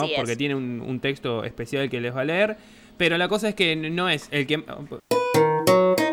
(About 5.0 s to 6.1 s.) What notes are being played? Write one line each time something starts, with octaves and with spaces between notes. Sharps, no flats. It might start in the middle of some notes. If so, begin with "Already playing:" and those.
B4
D#3
F#3
D#4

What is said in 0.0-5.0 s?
Es. Porque tiene un, un texto especial que les va a leer. Pero la cosa es que no es el que